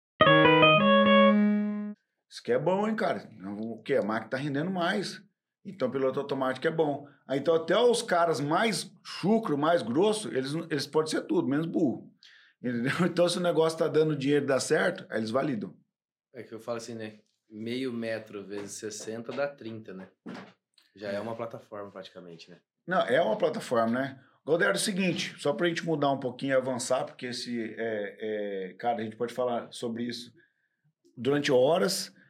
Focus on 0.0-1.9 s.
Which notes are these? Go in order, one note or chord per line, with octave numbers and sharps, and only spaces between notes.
D#5
D#3 C#5
B4
D#5
G#3 C#5
C#5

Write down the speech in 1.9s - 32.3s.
isso aqui é bom, hein, cara? O quê? A máquina tá rendendo mais. Então, piloto automático é bom. Aí, então, até os caras mais chucro, mais grosso, eles, eles podem ser tudo, menos burro. Entendeu? Então, se o negócio tá dando dinheiro e dá certo, aí eles validam. É que eu falo assim, né? Meio metro vezes 60 dá 30, né? Já é uma plataforma praticamente, né? Não, é uma plataforma, né? Galera, é o seguinte, só pra gente mudar um pouquinho e avançar, porque esse, é, é, cara, a gente pode falar sobre isso durante horas,